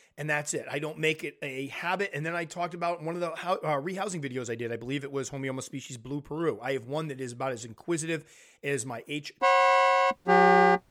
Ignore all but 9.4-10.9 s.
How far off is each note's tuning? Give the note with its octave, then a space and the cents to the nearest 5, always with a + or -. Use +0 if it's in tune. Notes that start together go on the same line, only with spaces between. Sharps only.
C#5 -45 F#5 +0 B5 +0
F#3 -20 G4 +35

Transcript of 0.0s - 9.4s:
and that's it. I don't make it a habit. And then I talked about one of the uh, rehousing videos I did. I believe it was Homoeomma species Blue Peru. I have one that is about as inquisitive as my H.